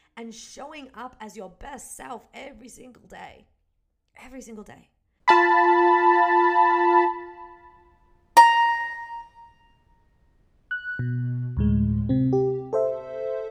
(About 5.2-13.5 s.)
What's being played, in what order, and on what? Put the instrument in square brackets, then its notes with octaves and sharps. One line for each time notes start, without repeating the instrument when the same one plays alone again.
[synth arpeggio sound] F4 A5 B5
[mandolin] A#5
[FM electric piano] F#6
B2
D2 A2 G#3
C3 C4
G4
A4 C5 E5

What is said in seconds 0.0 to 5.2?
and showing up as your best self every single day. Every single day.